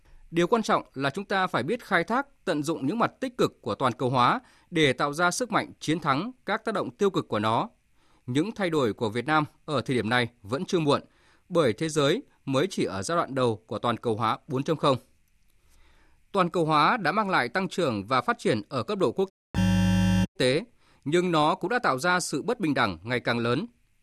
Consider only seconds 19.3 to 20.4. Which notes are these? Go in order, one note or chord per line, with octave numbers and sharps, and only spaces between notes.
A1 G#2 F#3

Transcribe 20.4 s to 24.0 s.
tế, nhưng nó cũng đã tạo ra sự bất bình đẳng ngày càng lớn.